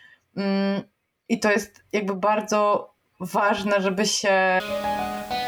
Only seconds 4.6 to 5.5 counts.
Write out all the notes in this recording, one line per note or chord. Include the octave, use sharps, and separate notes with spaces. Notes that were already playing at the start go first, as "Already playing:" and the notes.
Already playing: G#3 C#5
D5
G#5
F#5
B3 F#5